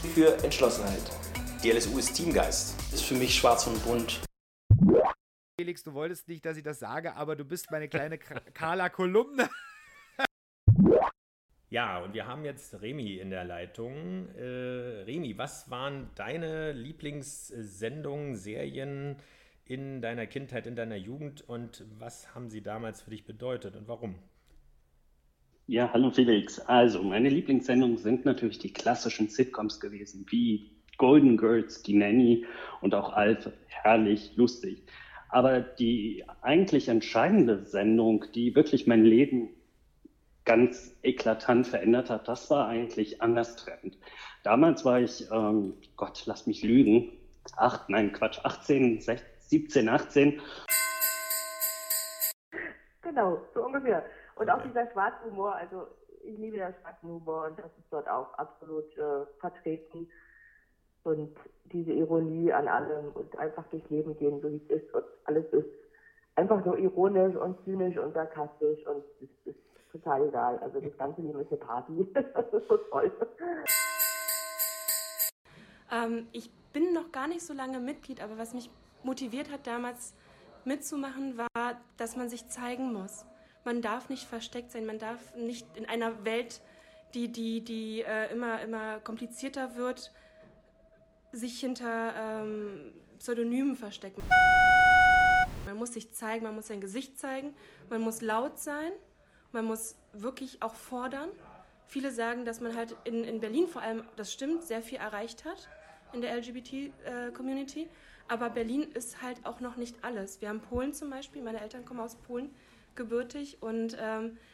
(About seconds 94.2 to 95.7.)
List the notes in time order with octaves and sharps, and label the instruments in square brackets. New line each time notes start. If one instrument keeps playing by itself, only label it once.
[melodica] F#5